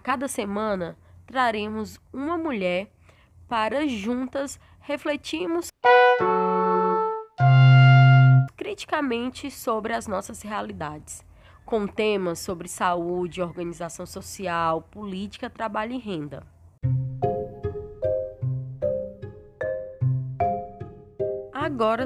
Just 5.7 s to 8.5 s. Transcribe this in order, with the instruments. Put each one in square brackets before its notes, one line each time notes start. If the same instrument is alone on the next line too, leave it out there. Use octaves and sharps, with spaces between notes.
[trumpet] B4 [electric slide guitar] F#5
[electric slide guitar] F#3 F#4 [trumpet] A4
[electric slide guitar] C3 [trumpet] F5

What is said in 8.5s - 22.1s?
criticamente sobre as nossas realidades, com temas sobre saúde, organização social, política, trabalho e renda. Agora,